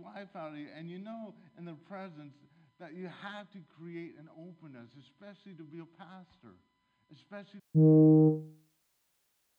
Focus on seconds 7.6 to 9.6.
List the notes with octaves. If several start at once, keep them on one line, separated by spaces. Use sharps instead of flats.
D#3